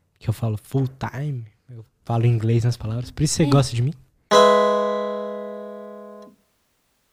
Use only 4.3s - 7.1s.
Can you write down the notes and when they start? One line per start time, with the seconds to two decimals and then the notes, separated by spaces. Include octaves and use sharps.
4.31 G#3 B4 E5